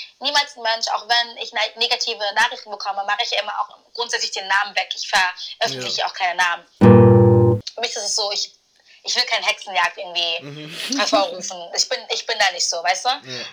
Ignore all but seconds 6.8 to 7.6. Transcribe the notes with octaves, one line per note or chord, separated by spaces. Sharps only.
G2 A#2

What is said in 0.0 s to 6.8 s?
niemals ein Mensch, auch wenn ich ne-, negative Nachrichten bekomme, mache ich immer auch grundsätzlich den Namen weg. Ich veröffentliche ja. auch keine Namen.